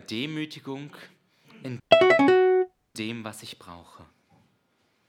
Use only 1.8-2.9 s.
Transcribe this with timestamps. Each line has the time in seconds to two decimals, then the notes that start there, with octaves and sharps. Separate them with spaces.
1.92 E5
2.01 F#4
2.10 E5
2.19 C#4
2.28 F#4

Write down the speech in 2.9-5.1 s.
dem, was ich brauche.